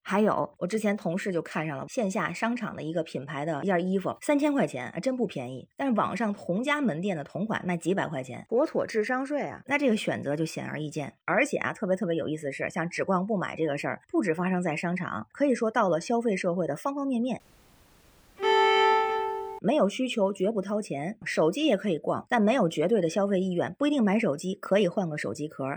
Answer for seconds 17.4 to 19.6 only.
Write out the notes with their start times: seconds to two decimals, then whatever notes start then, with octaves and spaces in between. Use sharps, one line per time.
18.39 G4 A4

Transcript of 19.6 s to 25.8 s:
没有需求绝不掏钱，手机也可以逛，但没有绝对的消费意愿，不一定买手机，可以换个手机壳。